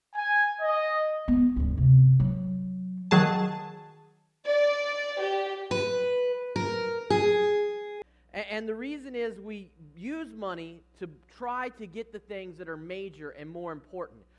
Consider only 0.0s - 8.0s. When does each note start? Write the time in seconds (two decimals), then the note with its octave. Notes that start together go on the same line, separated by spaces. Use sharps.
0.15 G#5
0.61 D#5
1.28 B3
1.56 D2 G2
1.77 C3
2.20 F#3
3.11 D#3 F#3 G#4 A5
4.46 D5
5.21 G4
5.71 B4
6.56 A#4
7.10 G#4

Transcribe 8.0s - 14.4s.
And, and the reason is we use money to try to get the things that are major and more important.